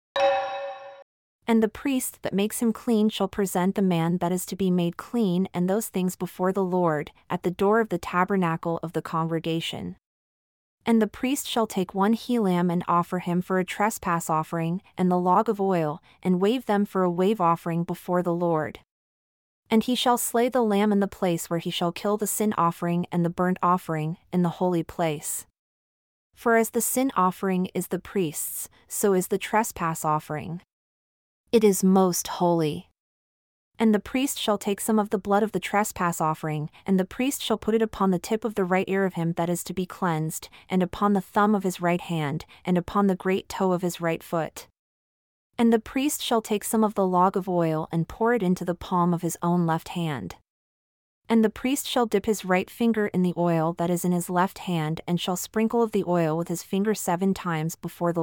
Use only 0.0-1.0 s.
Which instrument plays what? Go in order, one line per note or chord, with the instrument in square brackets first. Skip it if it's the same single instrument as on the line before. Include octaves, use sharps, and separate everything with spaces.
[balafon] C#5 G5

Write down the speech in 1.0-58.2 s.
And the priest that makes him clean shall present the man that is to be made clean and those things before the Lord, at the door of the tabernacle of the congregation. And the priest shall take one he lamb and offer him for a trespass offering, and the log of oil, and wave them for a wave offering before the Lord. And he shall slay the lamb in the place where he shall kill the sin offering and the burnt offering, in the holy place. For as the sin offering is the priest's, so is the trespass offering. It is most holy. And the priest shall take some of the blood of the trespass offering, and the priest shall put it upon the tip of the right ear of him that is to be cleansed, and upon the thumb of his right hand, and upon the great toe of his right foot. And the priest shall take some of the log of oil and pour it into the palm of his own left hand. And the priest shall dip his right finger in the oil that is in his left hand and shall sprinkle of the oil with his finger seven times before the